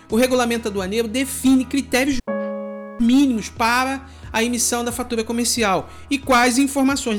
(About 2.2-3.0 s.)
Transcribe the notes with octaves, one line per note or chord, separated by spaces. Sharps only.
G#3 C#5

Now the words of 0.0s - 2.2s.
o regulamento aduaneiro define critérios